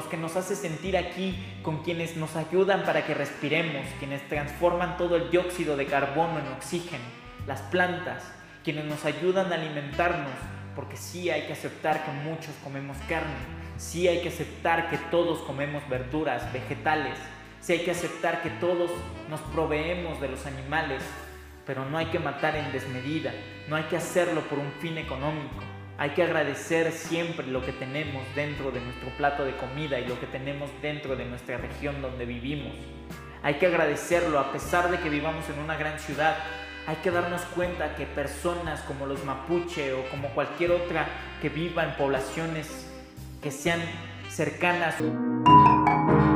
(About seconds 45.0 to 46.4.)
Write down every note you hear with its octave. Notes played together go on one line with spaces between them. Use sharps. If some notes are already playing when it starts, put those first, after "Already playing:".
Already playing: B2 A#3 D#4
D#2 C#3 G#3 B5
A#5
G#5
D#2 C#3 G#3 D#4 A#4